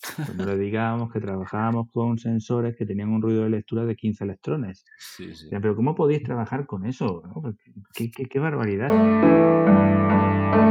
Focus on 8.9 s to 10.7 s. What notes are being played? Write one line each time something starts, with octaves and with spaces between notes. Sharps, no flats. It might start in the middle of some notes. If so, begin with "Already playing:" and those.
Already playing: G2 A3
E3
G2
G2
A3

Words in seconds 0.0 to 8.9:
cuando le digamos que trabajábamos con sensores que tenían un ruido de lectura de 15 electrones. Sí, sí. Pero ¿cómo podéis trabajar con eso? ¿Qué, qué, barbaridad.